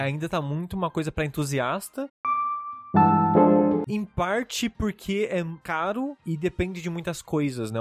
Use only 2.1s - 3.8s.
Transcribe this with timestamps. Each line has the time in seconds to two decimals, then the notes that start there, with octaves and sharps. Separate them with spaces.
2.25 D6
2.94 G2 E3 G#3 F#5 A5 E6
3.35 F3 G#3 D4 G#4 A4 C5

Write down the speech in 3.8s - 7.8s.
Em parte porque é caro e depende de muitas coisas, né?